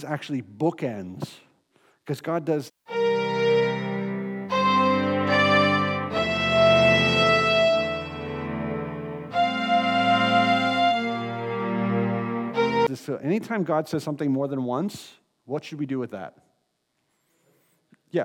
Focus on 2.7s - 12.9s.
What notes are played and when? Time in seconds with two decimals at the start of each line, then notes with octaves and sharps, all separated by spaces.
2.88 C3 E3 G3 A#4
4.50 G2 D3 G3 C4 C5
5.31 D5
6.10 E2 C3 F3 A3 E5
7.72 E2 D3 A3
9.33 A2 G3 C4 F5
10.94 A#2 G3 A#3
12.55 E2 C3 E3 A3 C4 A#4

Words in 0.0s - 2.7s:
actually bookends because God does